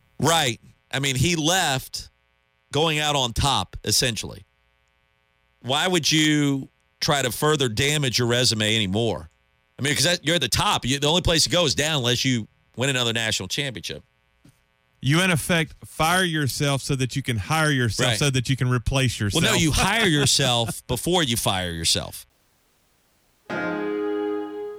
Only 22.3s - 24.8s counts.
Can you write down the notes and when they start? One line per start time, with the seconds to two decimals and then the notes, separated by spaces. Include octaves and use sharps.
23.50 G#2 F3 G#3 G#4